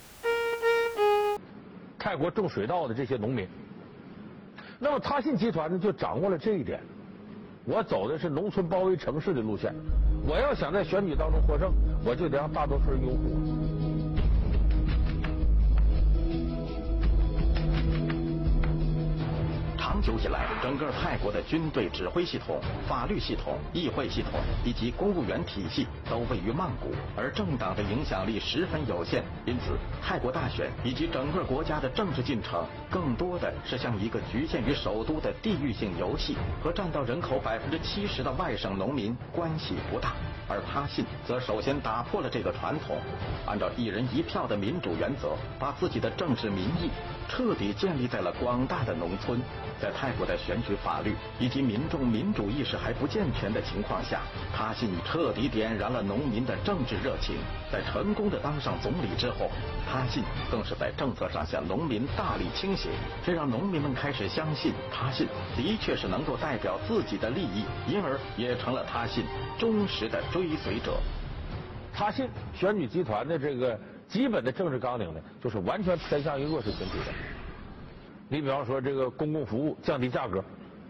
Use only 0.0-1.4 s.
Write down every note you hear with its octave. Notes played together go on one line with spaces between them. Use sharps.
A#4
A#4
G#4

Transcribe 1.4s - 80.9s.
泰国种水稻的这些农民。那么他信集团呢，就掌握了这一点。我走的是农村包围城市的路线，我要想在选举当中获胜，我就得让大多数人拥护我。久以来，整个泰国的军队指挥系统、法律系统、议会系统以及公务员体系都位于曼谷，而政党的影响力十分有限。因此，泰国大选以及整个国家的政治进程，更多的是像一个局限于首都的地域性游戏，和占到人口百分之七十的外省农民关系不大。而他信则首先打破了这个传统，按照一人一票的民主原则，把自己的政治民意彻底建立在了广大的农村。在泰国的选举法律以及民众民主意识还不健全的情况下，他信彻底点燃了农民的政治热情。在成功的当上总理之后，他信更是在政策上向农民大力倾斜，这让农民们开始相信他信的确是能够代表自己的利益，因而也成了他信忠实的追随者。他信选举集团的这个基本的政治纲领呢，就是完全偏向于弱势群体的。你比方说这个公共服务降低价格，